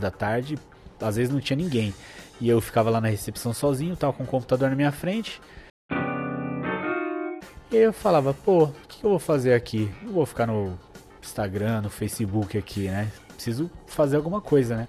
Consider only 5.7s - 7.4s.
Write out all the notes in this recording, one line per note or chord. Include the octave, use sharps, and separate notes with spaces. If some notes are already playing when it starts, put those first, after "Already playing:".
F2 C#3 B3 D4 G4
F#3 D#4 G#4 A4
D#4 F4 F#4